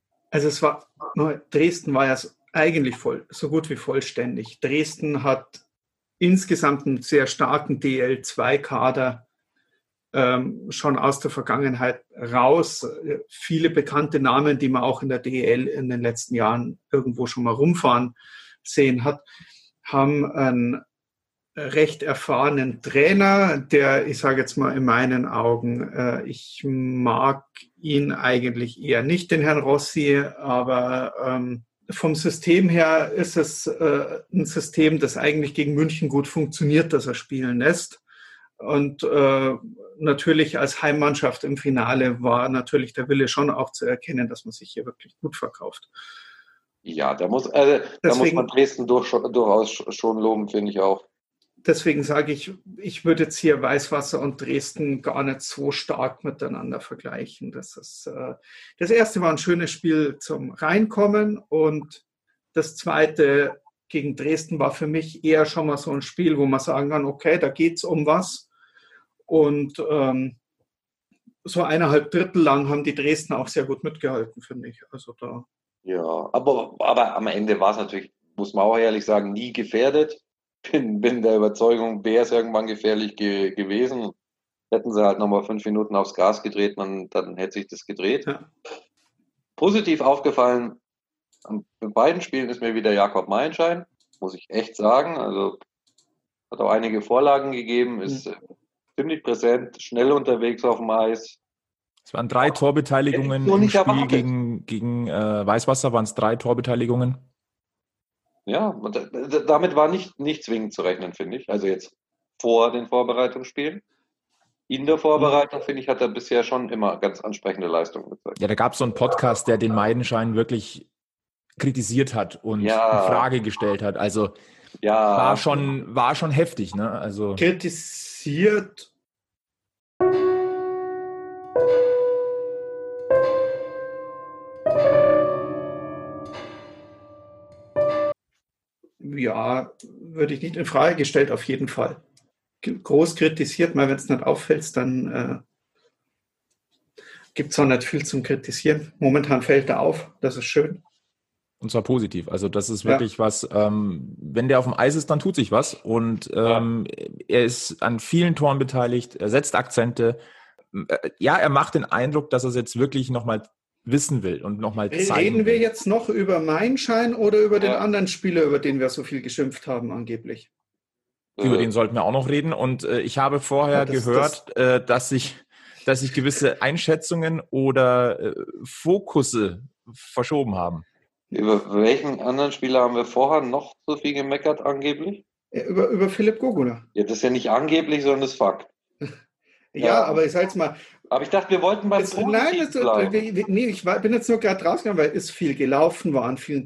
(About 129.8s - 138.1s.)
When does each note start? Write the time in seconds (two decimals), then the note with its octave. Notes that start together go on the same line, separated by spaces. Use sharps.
130.00 F#4
131.56 B4
133.10 C5
134.66 D#5
134.75 D5
134.84 C#5
134.93 D5
137.76 D5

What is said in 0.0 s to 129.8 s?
Also es war, Dresden war ja eigentlich voll, so gut wie vollständig. Dresden hat insgesamt einen sehr starken DL2-Kader ähm, schon aus der Vergangenheit raus. Viele bekannte Namen, die man auch in der DL in den letzten Jahren irgendwo schon mal rumfahren sehen hat, haben einen recht erfahrenen Trainer, der, ich sage jetzt mal in meinen Augen, äh, ich mag ihn eigentlich eher nicht, den Herrn Rossi, aber ähm, vom System her ist es äh, ein System, das eigentlich gegen München gut funktioniert, dass er spielen lässt. Und äh, natürlich als Heimmannschaft im Finale war natürlich der Wille schon auch zu erkennen, dass man sich hier wirklich gut verkauft. Ja, da muss, äh, da muss man Dresden durch, durchaus schon loben, finde ich auch deswegen sage ich, ich würde jetzt hier Weißwasser und Dresden gar nicht so stark miteinander vergleichen. Das, ist, äh, das erste war ein schönes Spiel zum Reinkommen und das zweite gegen Dresden war für mich eher schon mal so ein Spiel, wo man sagen kann, okay, da geht es um was. Und ähm, so eineinhalb Drittel lang haben die Dresden auch sehr gut mitgehalten, finde ich. Also da. Ja, aber, aber am Ende war es natürlich, muss man auch ehrlich sagen, nie gefährdet bin, bin der Überzeugung, wäre es irgendwann gefährlich ge gewesen. Hätten sie halt nochmal fünf Minuten aufs Gas gedreht, dann, dann hätte sich das gedreht. Ja. Positiv aufgefallen, an beiden Spielen ist mir wieder Jakob Meinschein, muss ich echt sagen. Also hat auch einige Vorlagen gegeben, ist mhm. Ziemlich präsent, schnell unterwegs auf dem Eis. Es waren drei Torbeteiligungen im Spiel erwartet. gegen, gegen äh, Weißwasser, waren es drei Torbeteiligungen. Ja, und damit war nicht, nicht zwingend zu rechnen, finde ich. Also jetzt vor den Vorbereitungsspielen. In der Vorbereitung, finde ich, hat er bisher schon immer ganz ansprechende Leistungen gezeigt. Ja, da gab es so einen Podcast, der den Meidenschein wirklich kritisiert hat und ja. in Frage gestellt hat. Also ja. war schon, war schon heftig, ne? Also kritisiert,